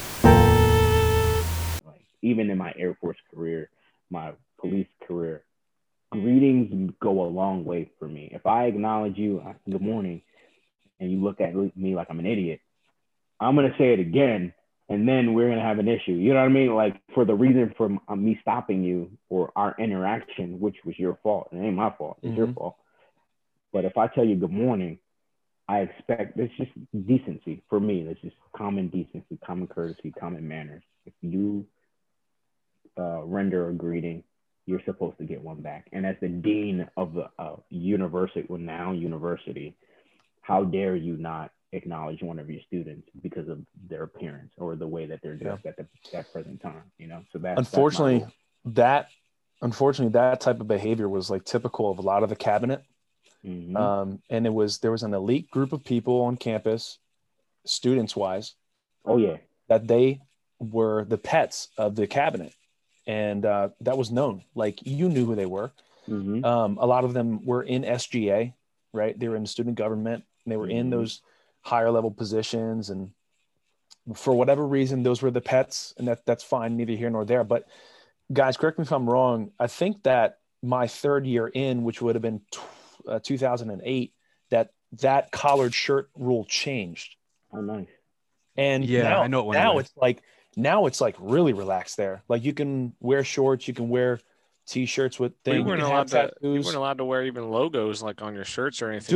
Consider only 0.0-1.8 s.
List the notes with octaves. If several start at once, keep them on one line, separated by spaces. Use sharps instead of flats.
D1 E2 A#3 F4 A4 G5 A#5